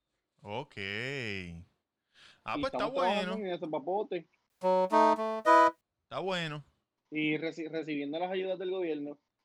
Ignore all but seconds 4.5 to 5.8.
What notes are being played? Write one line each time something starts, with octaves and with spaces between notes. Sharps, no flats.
F#3
A3 D#4
A3
E4 B4 D#5